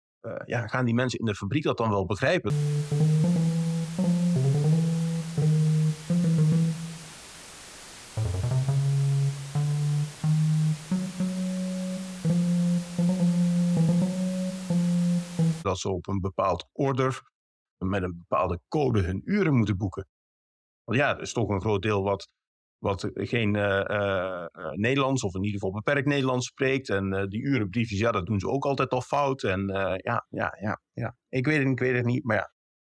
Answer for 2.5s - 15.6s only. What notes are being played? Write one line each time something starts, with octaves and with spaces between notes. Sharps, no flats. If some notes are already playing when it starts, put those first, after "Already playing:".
Already playing: D3
D3
D#3
F3
E3
F#3
F3
C3
C#3
D3
D#3
E3
D3
D#3
F3
E3
D#3
E3
A2
F2
F#2
B2
C3
C#3
D3
D#3
F#3
F#3
E3
F3
F3
F#3
F3
E3
F3
F#3
F3
E3